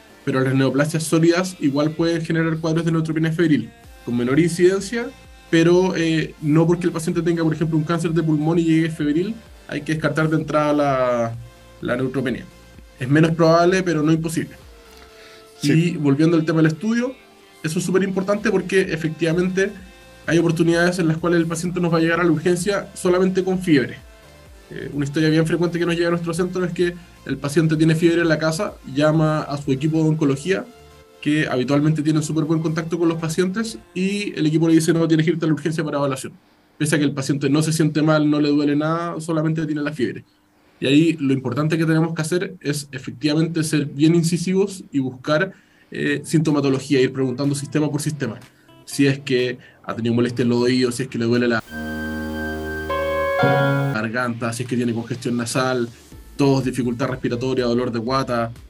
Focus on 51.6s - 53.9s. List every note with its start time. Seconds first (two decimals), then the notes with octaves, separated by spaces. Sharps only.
51.67 D#2 G6
52.90 C5 C#5
53.39 C#3 B4 D#5 F5 F#5